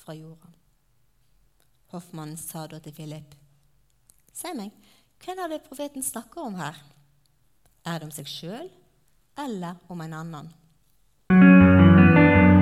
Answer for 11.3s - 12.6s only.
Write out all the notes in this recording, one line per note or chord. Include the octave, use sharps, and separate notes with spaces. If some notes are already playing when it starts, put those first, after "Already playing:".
Already playing: F#3
C#4
F#2
E3
B3
D4
F#2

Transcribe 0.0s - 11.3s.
fra jorda. Hoffmannen sa da til Philip, Si meg, hvem er det profeten snakker om her? Er det om seg sjøl eller om en annen?